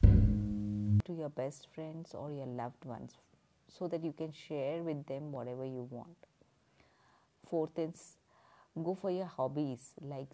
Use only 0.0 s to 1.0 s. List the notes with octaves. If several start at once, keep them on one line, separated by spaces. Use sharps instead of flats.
G#2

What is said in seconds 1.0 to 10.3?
to your best friends or your loved ones so that you can share with them whatever you want. Fourth is go for your hobbies like